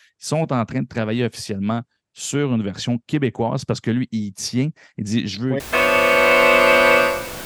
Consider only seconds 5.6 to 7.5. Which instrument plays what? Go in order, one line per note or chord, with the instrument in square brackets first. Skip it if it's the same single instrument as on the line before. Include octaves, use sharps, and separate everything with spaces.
[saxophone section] F3 B3 D4 C5 C#5 E5